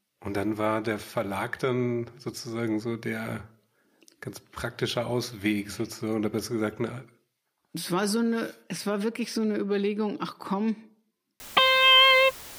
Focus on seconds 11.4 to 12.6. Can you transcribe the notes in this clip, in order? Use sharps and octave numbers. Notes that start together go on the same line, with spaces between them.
C5